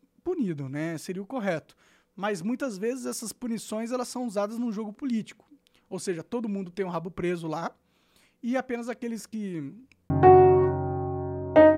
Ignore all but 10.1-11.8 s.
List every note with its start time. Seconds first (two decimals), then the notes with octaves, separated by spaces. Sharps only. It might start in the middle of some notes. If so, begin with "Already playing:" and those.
Already playing: F#1 F#2 D#3
10.23 F#4
11.56 D#4